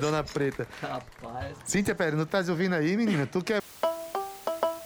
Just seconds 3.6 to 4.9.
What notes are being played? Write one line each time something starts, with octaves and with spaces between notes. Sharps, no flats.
E4
G4
E4
E4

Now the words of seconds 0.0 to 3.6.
Dona Preta? Rapaz. Cíntia Pérez, não tá ouvindo aí, menina? Tu que é